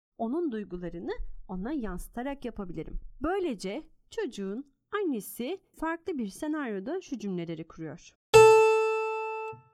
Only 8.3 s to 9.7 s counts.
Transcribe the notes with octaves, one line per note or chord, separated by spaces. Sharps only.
A4